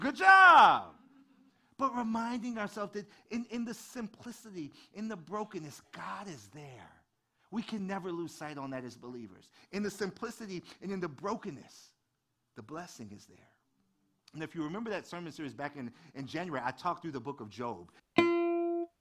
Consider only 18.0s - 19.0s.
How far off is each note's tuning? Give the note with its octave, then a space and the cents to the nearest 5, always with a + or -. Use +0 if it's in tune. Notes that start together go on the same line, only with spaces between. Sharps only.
F4 -35